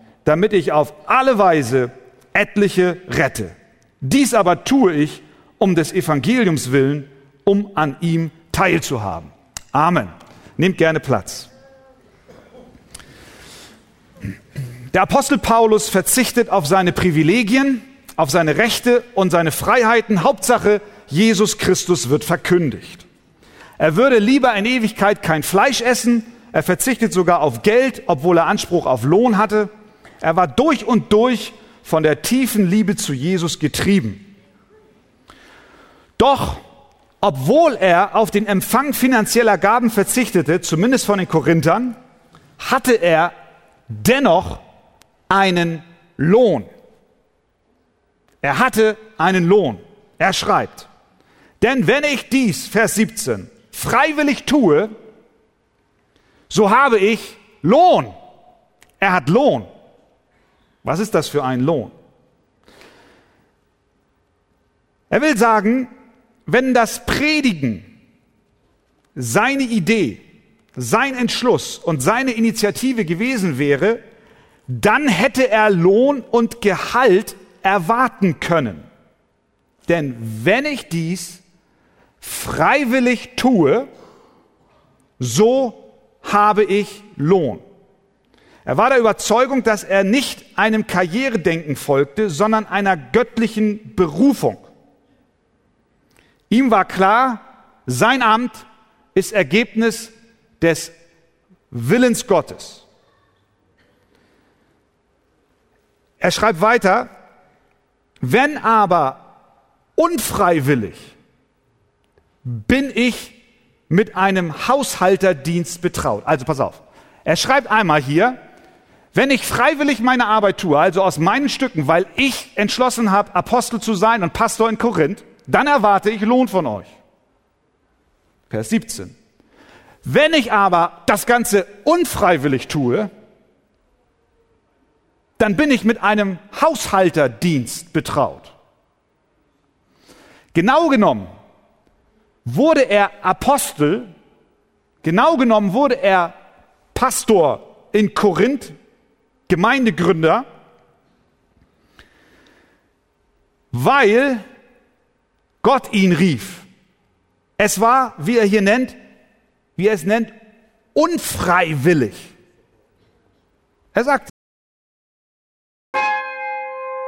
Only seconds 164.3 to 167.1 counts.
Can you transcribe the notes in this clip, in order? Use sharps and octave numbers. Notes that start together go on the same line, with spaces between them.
C5 G#5 C6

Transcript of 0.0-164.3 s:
damit ich auf alle Weise etliche rette. Dies aber tue ich um des Evangeliums willen, um an ihm teilzuhaben. Amen. Nehmt gerne Platz. Der Apostel Paulus verzichtet auf seine Privilegien, auf seine Rechte und seine Freiheiten. Hauptsache, Jesus Christus wird verkündigt. Er würde lieber in Ewigkeit kein Fleisch essen, er verzichtet sogar auf Geld, obwohl er Anspruch auf Lohn hatte. Er war durch und durch von der tiefen Liebe zu Jesus getrieben. Doch, obwohl er auf den Empfang finanzieller Gaben verzichtete, zumindest von den Korinthern, hatte er dennoch einen Lohn. Er hatte einen Lohn. Er schreibt, denn wenn ich dies, Vers 17, freiwillig tue, so habe ich Lohn. Er hat Lohn. Was ist das für ein Lohn? Er will sagen, wenn das Predigen seine Idee, sein Entschluss und seine Initiative gewesen wäre, dann hätte er Lohn und Gehalt erwarten können. Denn wenn ich dies freiwillig tue, so habe ich Lohn. Er war der Überzeugung, dass er nicht einem Karrieredenken folgte, sondern einer göttlichen Berufung. Ihm war klar, sein Amt ist Ergebnis des Willens Gottes. Er schreibt weiter, wenn aber unfreiwillig bin ich mit einem Haushalterdienst betraut. Also pass auf. Er schreibt einmal hier, wenn ich freiwillig meine Arbeit tue, also aus meinen Stücken, weil ich entschlossen habe, Apostel zu sein und Pastor in Korinth, dann erwarte ich Lohn von euch. Vers 17. Wenn ich aber das Ganze unfreiwillig tue, dann bin ich mit einem Haushalterdienst betraut. Genau genommen wurde er Apostel, genau genommen wurde er Pastor in Korinth, Gemeindegründer, weil Gott ihn rief. Es war, wie er hier nennt, wie er es nennt, unfreiwillig. Er sagt